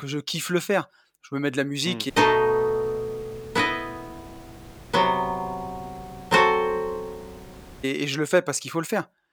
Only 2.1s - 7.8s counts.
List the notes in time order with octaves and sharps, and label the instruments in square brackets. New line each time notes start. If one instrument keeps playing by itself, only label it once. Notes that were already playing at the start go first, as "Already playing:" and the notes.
[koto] B2 A3 D#4 A4 D#5
B3 E4 B4 D#5
C3 F#3 B3
F#3 C4 F#4 A4 C5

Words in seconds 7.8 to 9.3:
et, et je le fais parce qu'il faut le faire.